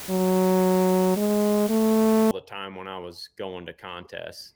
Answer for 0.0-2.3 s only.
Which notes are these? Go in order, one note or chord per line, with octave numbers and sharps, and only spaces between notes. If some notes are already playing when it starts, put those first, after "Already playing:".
F#3
G#3
A3